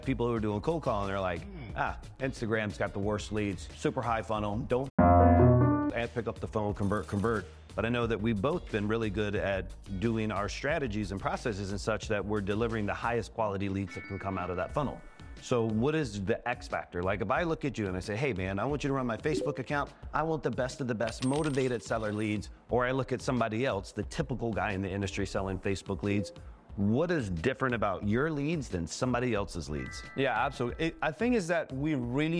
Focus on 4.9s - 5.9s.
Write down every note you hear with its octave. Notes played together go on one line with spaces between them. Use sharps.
F2
B3
B2
D4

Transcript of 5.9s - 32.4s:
pick up the phone, convert, convert. But I know that we've both been really good at doing our strategies and processes and such that we're delivering the highest quality leads that can come out of that funnel. So, what is the X factor? Like, if I look at you and I say, hey, man, I want you to run my Facebook account, I want the best of the best motivated seller leads, or I look at somebody else, the typical guy in the industry selling Facebook leads, what is different about your leads than somebody else's leads? Yeah, absolutely. It, I think is that we really